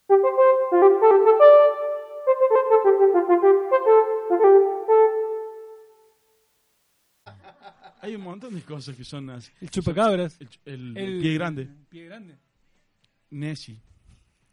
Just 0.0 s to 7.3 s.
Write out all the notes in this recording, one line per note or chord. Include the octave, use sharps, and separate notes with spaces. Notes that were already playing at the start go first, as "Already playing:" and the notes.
G4
C5
C5
F4
G4
A4
G4
A4
D5
C5
C5
A4
C5
A4
G4
G4
F4
F4
G4
C5
A4
F4
A4
G4
A4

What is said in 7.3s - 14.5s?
Hay un montón de cosas que son así. El chupacabras. El, el- el pie grande. Pie grande. Nessie.